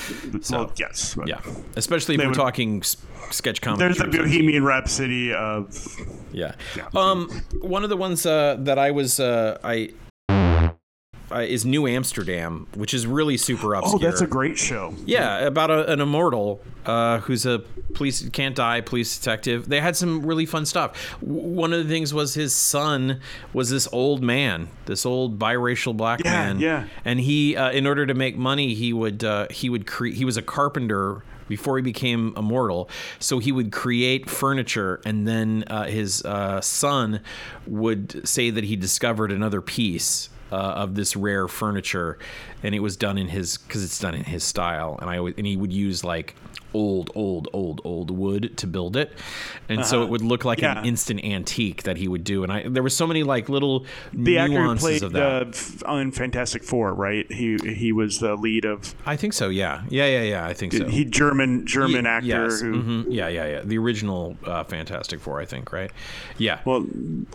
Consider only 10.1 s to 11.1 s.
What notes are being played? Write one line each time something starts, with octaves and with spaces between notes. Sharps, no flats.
G2
F2
E2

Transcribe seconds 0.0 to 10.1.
So well, yes, yeah, especially if we're would- talking sketch comedy. There's the. Bohemian Rhapsody of Yeah. Um, one of the ones uh, that I was uh, I.